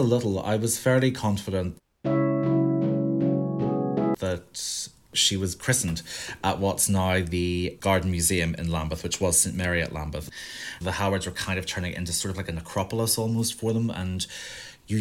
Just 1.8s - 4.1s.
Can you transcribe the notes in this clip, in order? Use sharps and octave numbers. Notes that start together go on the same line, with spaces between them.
C#3 G#3 E4 C#5 E5
C#3 F#3 E4
C#3 E3 G#3 C#4
C#3 F#3 C#4
B2 G#3 B3 G#4
G#3 E4 G#4 B4 E5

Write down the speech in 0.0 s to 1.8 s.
a little. I was fairly confident